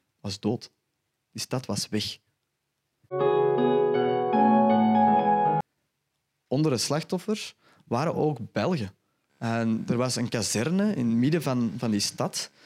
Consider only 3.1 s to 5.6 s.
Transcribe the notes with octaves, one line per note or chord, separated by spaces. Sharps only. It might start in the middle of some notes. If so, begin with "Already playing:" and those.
Already playing: C#3 F#4
E3 G#4
B3 G#4
B2 F#5
A3 C#4 G#5
A2 F#5
G#5
E3 G#3
G#5
D#3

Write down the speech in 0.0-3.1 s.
was dood. Die stad was weg.